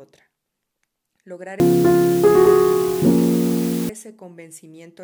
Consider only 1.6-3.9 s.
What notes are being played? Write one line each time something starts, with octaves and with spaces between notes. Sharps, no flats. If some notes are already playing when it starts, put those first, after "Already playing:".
Already playing: C#3 F3 B3 F4
F4
G#4
F#4
G#4
F3 A#3 C#4